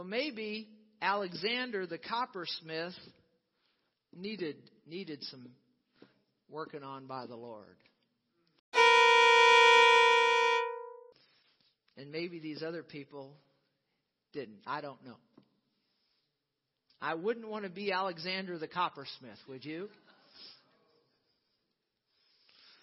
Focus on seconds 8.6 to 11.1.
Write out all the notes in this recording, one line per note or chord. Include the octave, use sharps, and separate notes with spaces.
A#4 B4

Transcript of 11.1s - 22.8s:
And maybe these other people didn't. I don't know. I wouldn't want to be Alexander the coppersmith, would you?